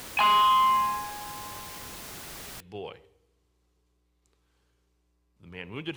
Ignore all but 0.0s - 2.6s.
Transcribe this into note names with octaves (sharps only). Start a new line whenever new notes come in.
G#5 C6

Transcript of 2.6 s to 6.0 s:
boy. The man wounded